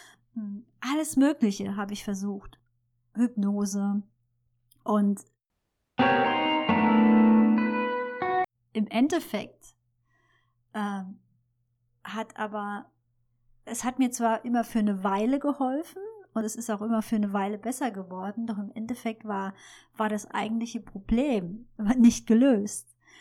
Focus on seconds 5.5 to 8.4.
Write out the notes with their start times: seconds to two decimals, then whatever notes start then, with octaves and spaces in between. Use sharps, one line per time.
5.99 B3 C4 G4 A#4 C#5
6.24 D#4 A#5 C6
6.69 A3 B3 D4 E4 A#4
7.58 B4
8.22 F#4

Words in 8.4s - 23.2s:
im Endeffekt äh, hat aber, es hat mir zwar immer für eine Weile geholfen und es ist auch immer für eine Weile besser geworden, doch im Endeffekt war, war das eigentliche Problem nicht gelöst.